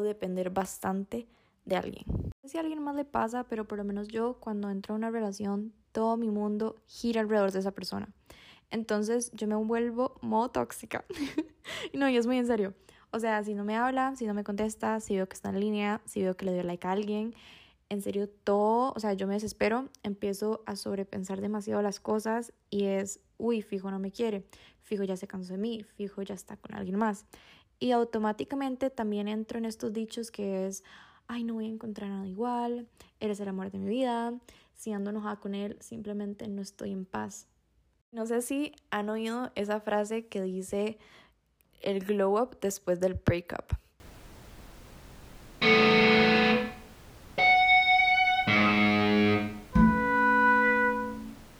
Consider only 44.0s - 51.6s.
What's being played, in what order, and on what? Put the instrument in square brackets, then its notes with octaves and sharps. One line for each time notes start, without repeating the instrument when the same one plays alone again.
[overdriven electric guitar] A3 B3
[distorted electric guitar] F#5
G#2
[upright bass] A3 C#4 [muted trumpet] B4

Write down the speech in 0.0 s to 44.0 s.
depender bastante de alguien. No sé si a alguien más le pasa, pero por lo menos yo cuando entro a una relación, todo mi mundo gira alrededor de esa persona. Entonces yo me vuelvo modo tóxica. no, y es muy en serio. O sea, si no me habla, si no me contesta, si veo que está en línea, si veo que le dio like a alguien, en serio todo, o sea, yo me desespero, empiezo a sobrepensar demasiado las cosas y es, uy, fijo no me quiere, fijo ya se cansó de mí, fijo ya está con alguien más. Y automáticamente también entro en estos dichos que es, ay, no voy a encontrar nada igual, eres el amor de mi vida, si ando enojada con él, simplemente no estoy en paz. No sé si han oído esa frase que dice, el glow up después del breakup.